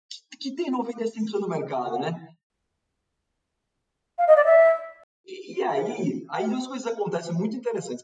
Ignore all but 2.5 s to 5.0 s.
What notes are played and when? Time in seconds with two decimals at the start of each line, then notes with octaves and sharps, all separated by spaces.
4.18 F5
4.27 D#5
4.36 D5
4.46 E5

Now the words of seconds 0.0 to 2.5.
que, que tem 95% do mercado, né?